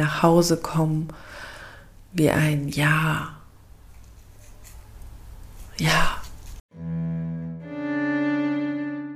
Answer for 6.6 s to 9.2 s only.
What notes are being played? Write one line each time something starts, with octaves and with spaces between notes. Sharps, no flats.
E2
C#3 D4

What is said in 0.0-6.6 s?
Nachhausekommen, wie ein Ja. Ja,